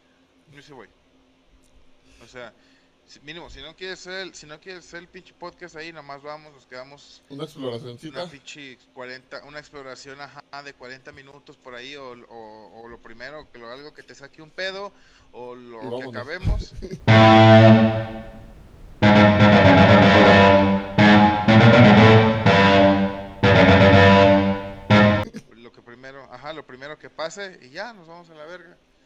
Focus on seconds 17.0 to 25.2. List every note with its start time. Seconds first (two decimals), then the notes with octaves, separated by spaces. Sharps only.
17.08 A2
19.03 G#2
19.15 G#2
19.40 G#2
19.52 G2
19.65 F#2
19.77 G2
19.88 G#2
20.02 G2
20.13 G#2
20.24 G2
20.98 G#2
21.48 A2
21.60 A#2
21.73 B2
21.84 G#2
21.97 A2
22.46 G2
23.44 G2
23.55 F#2
23.68 G2
23.80 G2
23.93 G2
24.91 G#2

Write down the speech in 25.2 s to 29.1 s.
lo que primero, ajá, lo primero que pase, y ya, nos vamos a la verga.